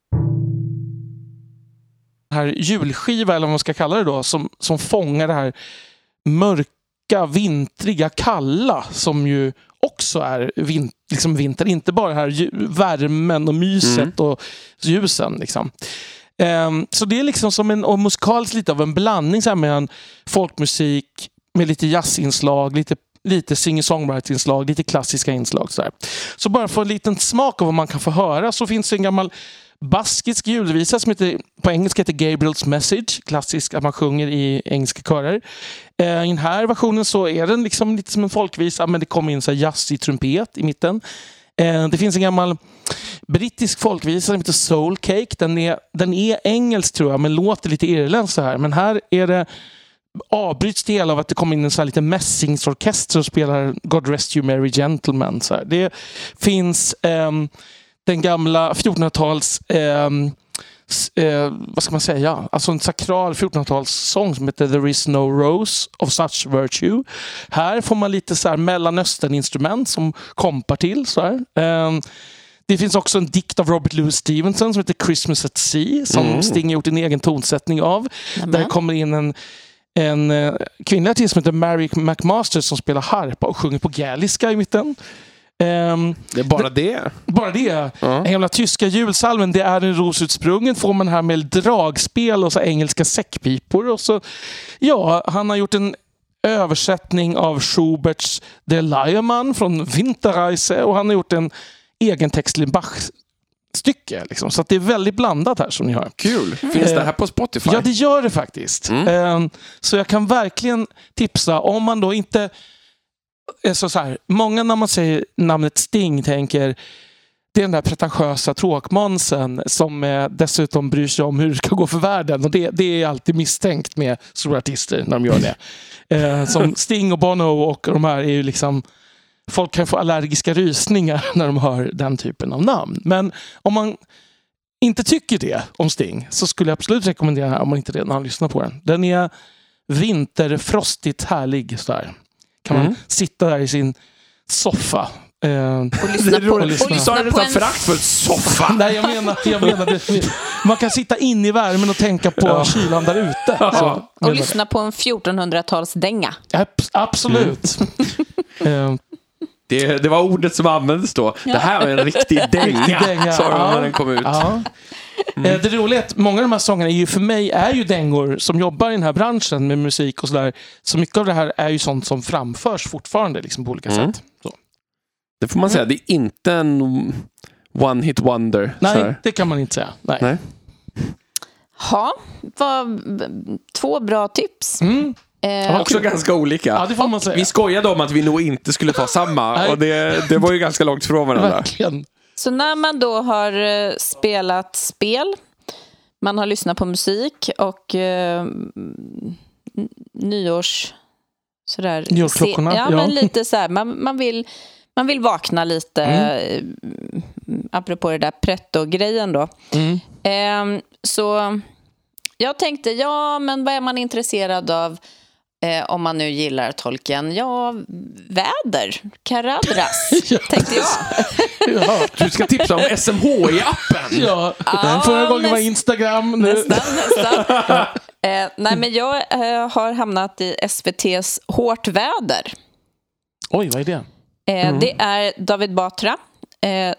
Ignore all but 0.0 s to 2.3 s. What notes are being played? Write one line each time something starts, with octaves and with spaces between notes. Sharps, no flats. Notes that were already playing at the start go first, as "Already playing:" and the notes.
A#2 D3 E3